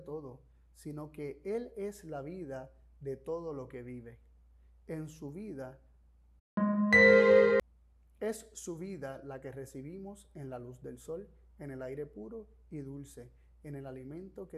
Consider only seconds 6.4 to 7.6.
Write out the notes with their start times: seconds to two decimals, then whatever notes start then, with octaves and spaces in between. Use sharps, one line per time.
6.57 G#3
6.93 G#4 A#4 C5 B6